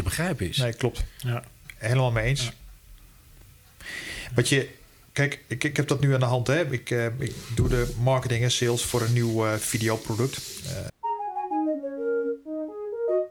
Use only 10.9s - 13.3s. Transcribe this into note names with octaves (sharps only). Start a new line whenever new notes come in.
G#4 A#5
G#5
F#4
G#5
D#4 G#5
D#5
C#4
C#5
A#4
D#4
G#4
A#4
F#4 D#5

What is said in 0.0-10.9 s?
begrijpen is. nee, klopt. Ja. Helemaal mee eens. Wat je, kijk, ik, ik heb dat nu aan de hand. Hè. Ik, eh, ik doe de marketing en sales voor een nieuw eh, videoproduct eh,